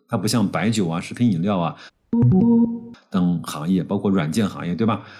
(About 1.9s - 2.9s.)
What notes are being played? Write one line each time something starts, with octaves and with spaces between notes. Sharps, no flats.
A#3
B2
F#3
A#3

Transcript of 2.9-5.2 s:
等行业，包括软件行业，对吧？